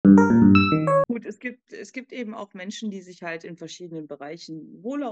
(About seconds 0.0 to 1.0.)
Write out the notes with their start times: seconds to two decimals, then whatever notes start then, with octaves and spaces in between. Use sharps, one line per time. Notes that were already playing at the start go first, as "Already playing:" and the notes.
0.05 G2
0.18 A#4
0.30 A#2
0.42 G2
0.55 E6
0.72 D#3
0.87 C#5